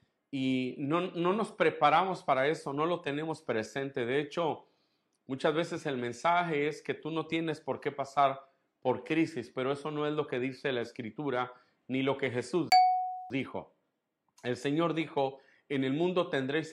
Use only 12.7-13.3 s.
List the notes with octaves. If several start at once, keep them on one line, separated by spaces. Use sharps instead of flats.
F#5